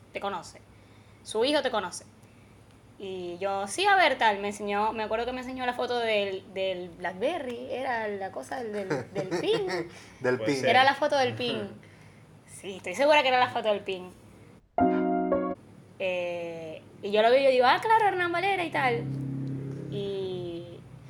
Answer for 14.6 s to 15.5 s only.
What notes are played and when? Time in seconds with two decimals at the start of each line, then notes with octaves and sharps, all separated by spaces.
14.78 F#3 C4 D#4 F5
15.32 C#5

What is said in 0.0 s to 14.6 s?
te conoce, su hijo te conoce. Y yo, sí, a ver, tal, me enseñó, me acuerdo que me enseñó la foto del, del Blackberry, era la cosa del, del, pin. del pin. Era la foto del pin. Sí, estoy segura que era la foto del pin.